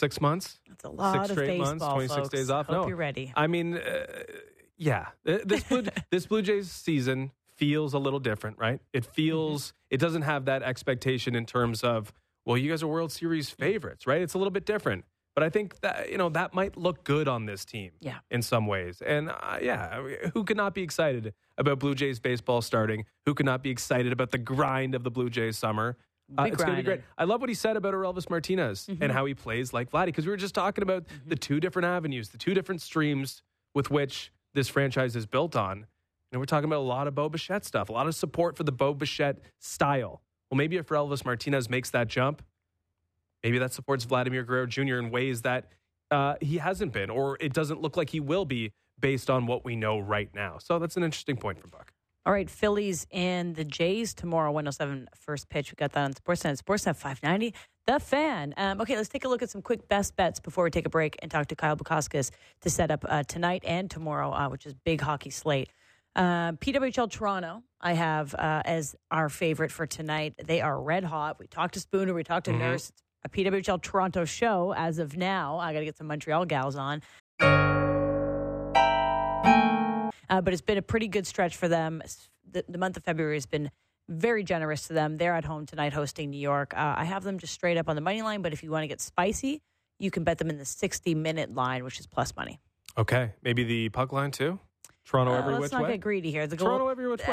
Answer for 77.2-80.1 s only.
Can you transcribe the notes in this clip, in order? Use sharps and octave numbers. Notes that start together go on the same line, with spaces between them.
G1 C#5 D#5 F6 G#6 D7
E5 G5 A#5 B5
A3 A#3 G5 G#5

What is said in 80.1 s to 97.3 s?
uh, but it's been a pretty good stretch for them. The, the month of February has been very generous to them. They're at home tonight hosting New York. Uh, I have them just straight up on the money line, but if you want to get spicy, you can bet them in the 60 minute line, which is plus money. Okay, maybe the puck line too. Toronto every Uh, which let's not way. get greedy here. The Toronto every which way.